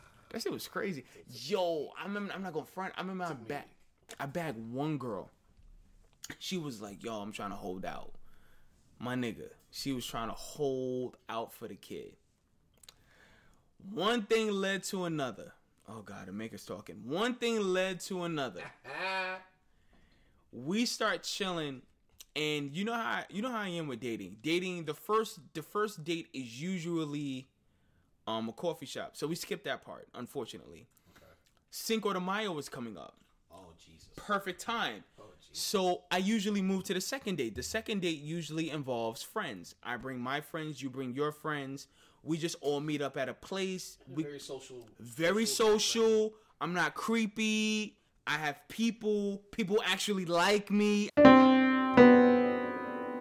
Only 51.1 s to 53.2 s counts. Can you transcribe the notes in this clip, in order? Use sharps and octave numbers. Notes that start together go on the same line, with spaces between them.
D4
C4
B3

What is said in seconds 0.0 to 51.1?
That shit was crazy. Yo, I remember, I'm not gonna front. I remember I me a back, I bagged one girl. She was like, yo, I'm trying to hold out. My nigga, she was trying to hold out for the kid. One thing led to another. Oh god, the maker's talking. One thing led to another. We start chilling and you know how you know how I am with dating. Dating the first the first date is usually um a coffee shop. So we skipped that part, unfortunately. Okay. Cinco de Mayo was coming up. oh Jesus. Perfect time. Oh Jesus. So I usually move to the second date. The second date usually involves friends. I bring my friends, you bring your friends. We just all meet up at a place. We very social. very social. I'm not creepy. I have people. People actually like me.